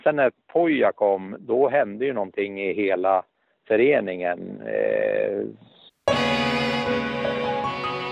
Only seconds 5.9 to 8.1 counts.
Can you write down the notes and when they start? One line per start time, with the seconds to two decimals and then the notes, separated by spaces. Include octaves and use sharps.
6.07 D#2 C#3 B3 G#4 B4 C#5
6.86 D#2 C#3 G#3 C#4 B4
7.25 C#5
7.44 G#5
7.64 C#3 F#3 B3 C#6
7.84 D#6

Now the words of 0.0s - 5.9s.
sen när Poja kom, då hände ju någonting i hela föreningen eh,